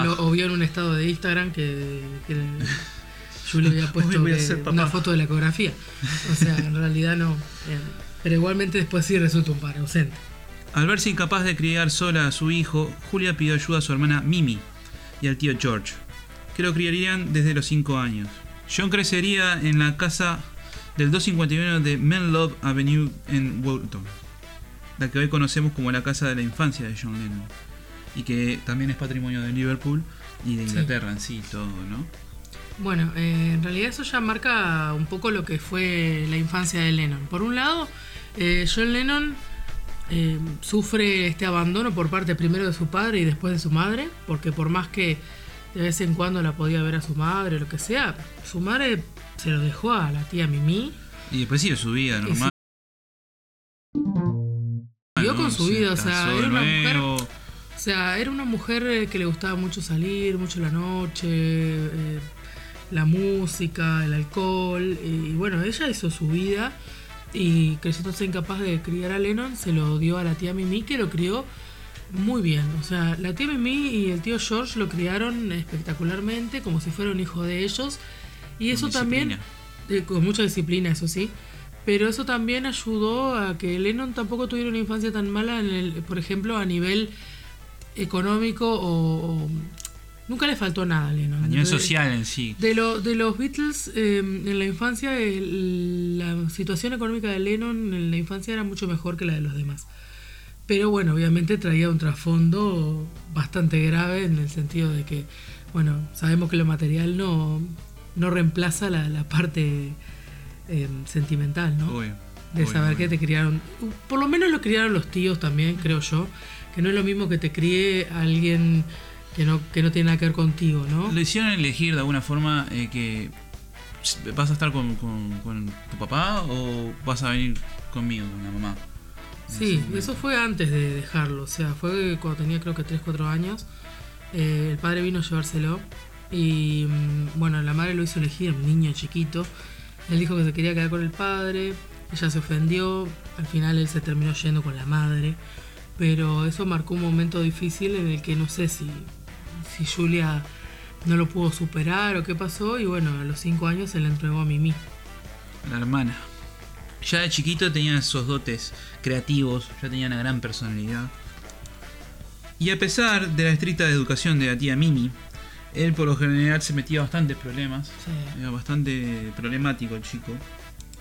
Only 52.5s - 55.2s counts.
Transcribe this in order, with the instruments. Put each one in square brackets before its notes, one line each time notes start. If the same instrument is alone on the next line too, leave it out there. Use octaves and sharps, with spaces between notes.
[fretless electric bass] D4
G3
F3
A#2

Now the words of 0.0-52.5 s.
lo- o vio en un estado de Instagram que, que yo le había Hoy puesto voy a que- ser papá. una foto de la ecografía. O sea, en realidad no. eh, pero igualmente después sí resulta un padre ausente. Al verse incapaz de criar sola a su hijo, Julia pidió ayuda a su hermana Mimi y al tío George, que lo criarían desde los 5 años. John crecería en la casa del 251 de Menlove Avenue en Walton, la que hoy conocemos como la casa de la infancia de John Lennon, y que también es patrimonio de Liverpool y de Sí. Inglaterra en sí, todo, ¿no? Bueno, eh, en realidad eso ya marca un poco lo que fue la infancia de Lennon. Por un lado, eh, John Lennon eh, sufre este abandono por parte primero de su padre y después de su madre, porque por más que de vez en cuando la podía ver a su madre lo que sea, su madre se lo dejó a la tía Mimi. Y después sigue su vida Y normal.